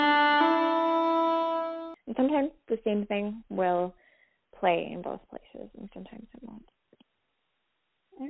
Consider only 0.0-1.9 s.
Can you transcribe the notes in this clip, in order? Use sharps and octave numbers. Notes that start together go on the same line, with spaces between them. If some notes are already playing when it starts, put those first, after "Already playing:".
Already playing: D4
E4